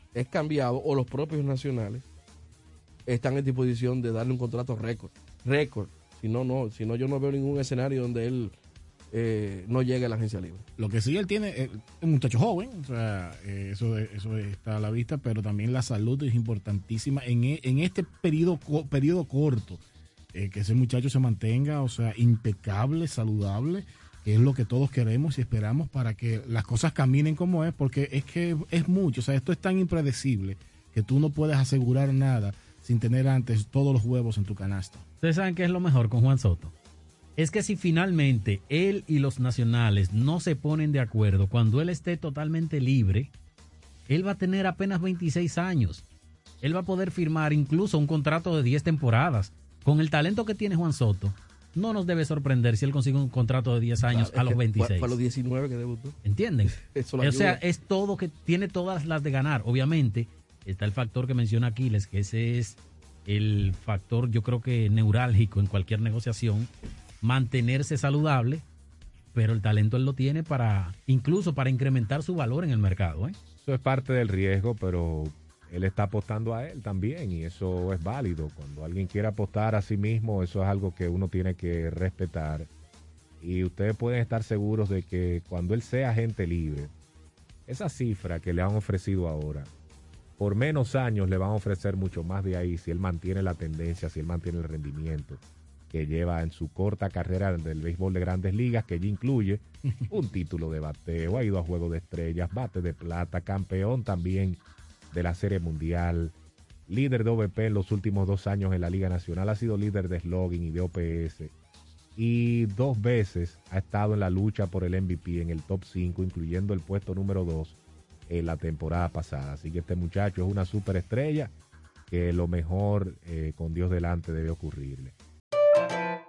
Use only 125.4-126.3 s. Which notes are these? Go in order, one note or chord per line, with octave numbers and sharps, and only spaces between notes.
D5
F3 E4
F3 E4 B4